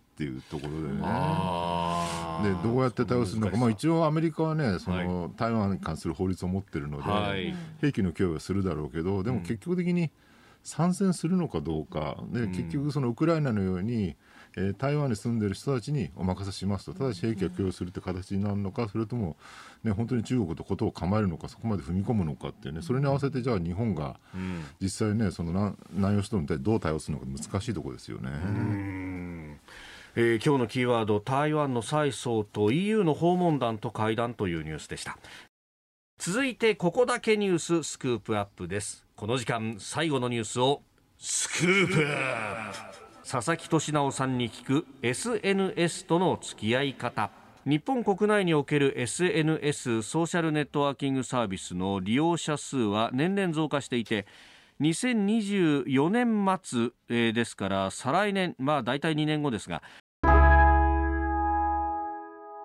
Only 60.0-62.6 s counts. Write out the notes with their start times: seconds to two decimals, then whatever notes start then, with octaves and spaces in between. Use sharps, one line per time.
60.23 C#2 E4 G#4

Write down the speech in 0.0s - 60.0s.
ていうところでね、でどうやって対応するのか、まあ、一応アメリカはね、その、はい、台湾に関する法律を持ってるので、はい、兵器の供与はするだろうけど、でも結局的に参戦するのかどうか、で結局、そのウクライナのように、えー、台湾に住んでいる人たちにお任せしますと、ただし兵器を供与するという形になるのか、それとも、ね、本当に中国とことを構えるのか、そこまで踏み込むのかっていうね、それに合わせて、じゃあ日本が実際ね、その南洋諸島にどう対応するのか難しいところですよね。えー、今日のキーワード、台湾の蔡総統 EU の訪問団と会談というニュースでした。続いてここだけニューススクープアップです。この時間最後のニュースをスクープアップ 佐々木俊直さんに聞く SNS との付き合い方。日本国内における SNS ソーシャルネットワーキングサービスの利用者数は年々増加していて 2024年末、えー、ですから、再来年、まあ大体2年後ですが、